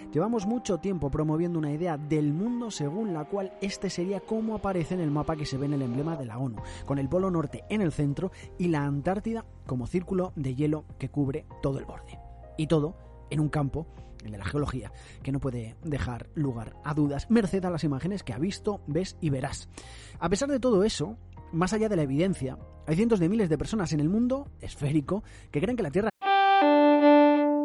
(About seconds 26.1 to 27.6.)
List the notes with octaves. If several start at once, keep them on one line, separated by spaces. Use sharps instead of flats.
G4
D4
D4